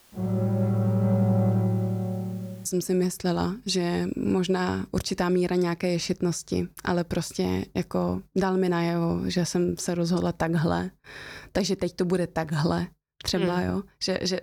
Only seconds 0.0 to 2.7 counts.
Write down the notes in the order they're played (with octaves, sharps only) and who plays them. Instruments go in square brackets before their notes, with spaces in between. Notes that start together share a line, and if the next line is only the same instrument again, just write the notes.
[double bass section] A2 F#3 G3